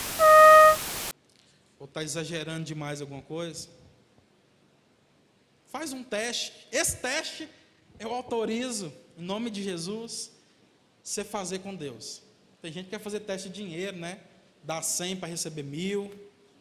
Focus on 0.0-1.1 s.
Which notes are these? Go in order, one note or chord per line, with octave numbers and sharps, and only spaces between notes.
D#5